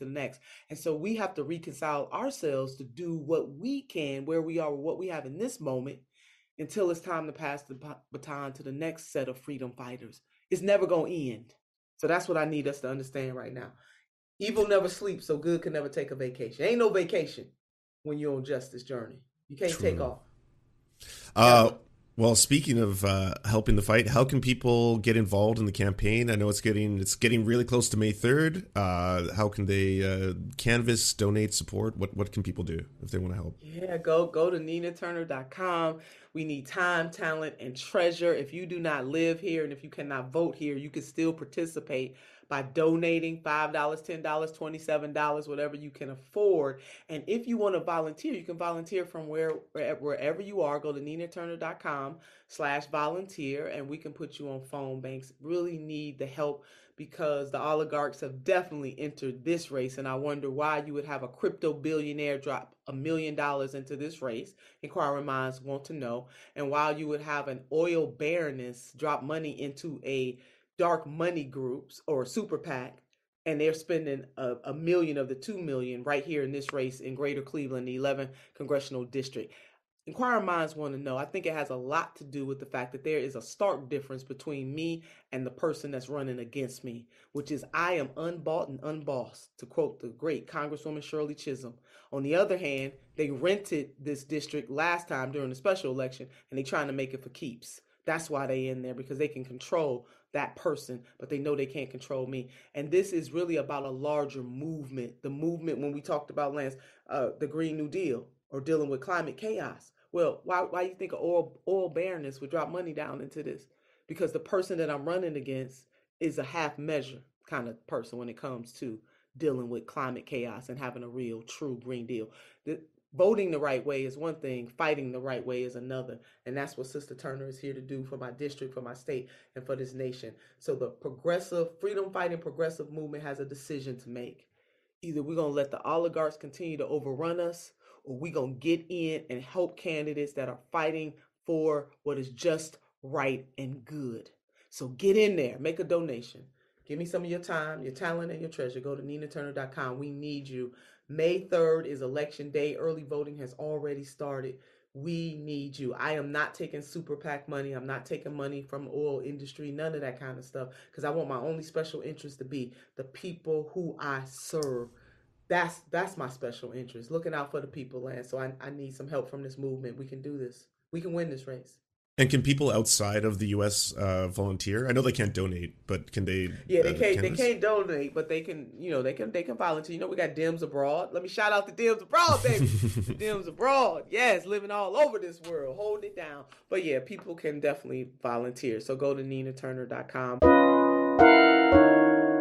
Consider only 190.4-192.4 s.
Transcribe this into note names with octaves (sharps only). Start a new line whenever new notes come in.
C#4 F4 B4 D#5
E4 A#4 F5 F#5
D#4 C#5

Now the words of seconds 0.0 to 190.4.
to the next. And so we have to reconcile ourselves to do what we can, where we are, what we have in this moment, until it's time to pass the baton to the next set of freedom fighters. It's never going to end. So that's what I need us to understand right now. Evil never sleeps, so good can never take a vacation. Ain't no vacation when you're on justice journey. You can't True. take off. Uh, well, speaking of uh, helping the fight, how can people get involved in the campaign? I know it's getting it's getting really close to May third. Uh, how can they uh, canvas, donate, support? What what can people do if they want to help? Yeah, go go to ninaturner.com. We need time, talent, and treasure. If you do not live here and if you cannot vote here, you can still participate by donating $5, $10, $27, whatever you can afford. And if you want to volunteer, you can volunteer from where wherever you are. Go to ninaturner.com slash volunteer and we can put you on phone banks. Really need the help because the oligarchs have definitely entered this race. And I wonder why you would have a crypto billionaire drop a million dollars into this race. Inquiring minds want to know. And while you would have an oil baroness drop money into a dark money groups or super PAC, and they're spending a, a, million of the two million right here in this race in Greater Cleveland, the 11th congressional district. Inquiring minds want to know. I think it has a lot to do with the fact that there is a stark difference between me and the person that's running against me, which is I am unbought and unbossed, to quote the great Congresswoman Shirley Chisholm. On the other hand, they rented this district last time during the special election and they're trying to make it for keeps. That's why they in there because they can control that person, but they know they can't control me. And this is really about a larger movement. The movement when we talked about Lance, uh, the Green New Deal or dealing with climate chaos. Well, why why you think oil oil baroness would drop money down into this? Because the person that I'm running against is a half measure kind of person when it comes to dealing with climate chaos and having a real true green deal. Voting the right way is one thing, fighting the right way is another. And that's what Sister Turner is here to do for my district, for my state, and for this nation. So the progressive, freedom fighting progressive movement has a decision to make. Either we're going to let the oligarchs continue to overrun us, or we're going to get in and help candidates that are fighting for what is just right and good. So get in there, make a donation. Give me some of your time, your talent, and your treasure. Go to ninaturner.com. We need you. May 3rd is election day. Early voting has already started. We need you. I am not taking super PAC money. I'm not taking money from oil industry, none of that kind of stuff. Because I want my only special interest to be the people who I serve. That's that's my special interest. Looking out for the people, land. So I, I need some help from this movement. We can do this. We can win this race. And can people outside of the U.S. Uh, volunteer? I know they can't donate, but can they? Yeah, they uh, can't. Canvas? They can't donate, but they can. You know, they can. They can volunteer. You know, we got Dems abroad. Let me shout out the Dems abroad, baby. the Dems abroad. Yes, living all over this world, holding it down. But yeah, people can definitely volunteer. So go to ninaturner.com.